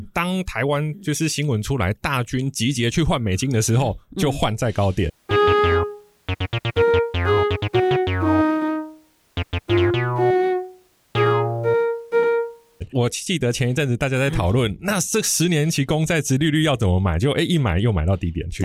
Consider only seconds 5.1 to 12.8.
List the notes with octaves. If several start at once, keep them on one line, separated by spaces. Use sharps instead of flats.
G#2 G#4
F#2
F2
F#2
F#2
A#2
A#2
F#2 A#4
F2
F2
F#2 G#4
G#2
F#2
F#2
G#2
A#2 F#4
C#3
F#2
D#4
F2
F2
G#2 F4
F#2
G#2
B2
F#4
A#2 G#4
A#4
A#4